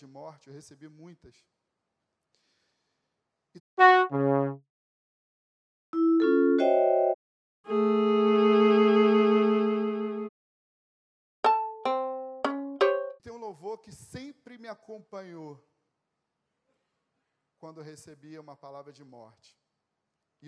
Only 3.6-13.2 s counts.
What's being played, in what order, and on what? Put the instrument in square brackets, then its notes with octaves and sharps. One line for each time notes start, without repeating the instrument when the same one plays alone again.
[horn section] F#4
C#3
[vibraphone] E4
C#4 F4 A4
F#4 C5 C#5 D#5 E5 G5
[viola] A3 G#4
[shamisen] A4 A5
C4
C#4
G4 C5 C#5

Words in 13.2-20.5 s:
tem um louvor que sempre me acompanhou quando eu recebia uma palavra de morte. E